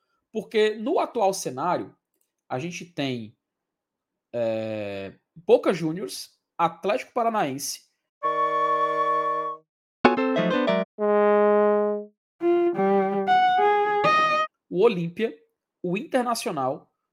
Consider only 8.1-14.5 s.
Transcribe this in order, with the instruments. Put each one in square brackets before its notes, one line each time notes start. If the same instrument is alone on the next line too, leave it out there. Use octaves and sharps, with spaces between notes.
[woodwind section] D#3 D5 C#6
[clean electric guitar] B3 F4 F#4 A4 C#5 G#5
C4 A4 C5
F3 F#3 A3 D#4 C5 E5
B3 D4 B4 C5
F#3 G#3 A#4 D5 E5
[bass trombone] G#3
[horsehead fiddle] F4
G3
F#5
G#4
D#5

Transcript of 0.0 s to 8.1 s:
Porque no atual cenário, a gente tem é, Boca Juniors, Atlético Paranaense,